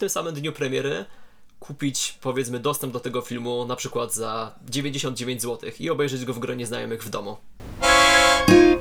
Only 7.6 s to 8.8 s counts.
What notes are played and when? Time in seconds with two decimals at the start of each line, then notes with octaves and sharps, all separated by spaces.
7.83 C#4 E4 C5 F5 C#6 G#6
8.48 D#4 F4